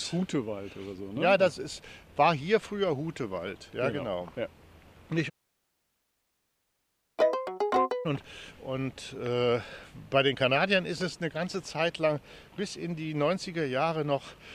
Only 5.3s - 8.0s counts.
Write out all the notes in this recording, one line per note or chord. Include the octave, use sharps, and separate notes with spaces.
E4 B4 D#5
C5
F#3
G#4
C4 F#4 C5
B4